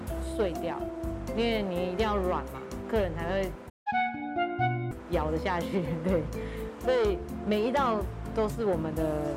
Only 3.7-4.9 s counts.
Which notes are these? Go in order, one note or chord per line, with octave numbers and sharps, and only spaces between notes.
G#5
A#3 F#5
D4
F4 F5
B2 F#5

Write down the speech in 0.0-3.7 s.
碎掉，因为你一定要软嘛，客人才会